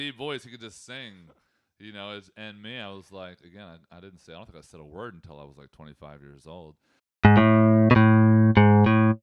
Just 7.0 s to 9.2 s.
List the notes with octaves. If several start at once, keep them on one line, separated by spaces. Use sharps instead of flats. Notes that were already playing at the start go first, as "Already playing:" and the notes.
G#2
A2
B2
A2
G#2
A2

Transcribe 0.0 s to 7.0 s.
deep voice. He could just sing, you know. It's, and me, I was like, again, I, I didn't say. I don't think I said a word until I was like 25 years old.